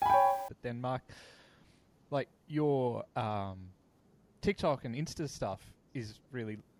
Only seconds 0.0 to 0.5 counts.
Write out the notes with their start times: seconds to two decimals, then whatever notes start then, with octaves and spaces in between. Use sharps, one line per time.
0.02 G#5
0.06 B5
0.10 G5
0.14 C#5